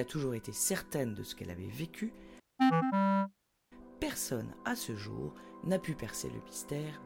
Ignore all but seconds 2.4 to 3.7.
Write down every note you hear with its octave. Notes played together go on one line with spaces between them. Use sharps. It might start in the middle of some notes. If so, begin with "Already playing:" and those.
C4
E3
C4
G3